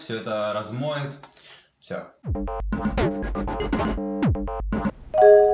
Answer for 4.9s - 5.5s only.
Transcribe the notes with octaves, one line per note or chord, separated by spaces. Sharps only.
G#4 D#5 F#5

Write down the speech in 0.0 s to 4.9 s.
все это размоет. Все.